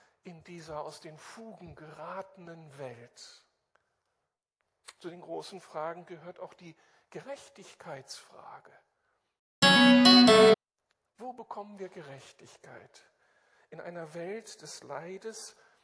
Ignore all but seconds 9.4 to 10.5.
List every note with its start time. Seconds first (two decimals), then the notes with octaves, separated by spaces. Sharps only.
9.63 F#3 C#4
9.76 B3
10.05 F#4
10.28 G3 A3 E5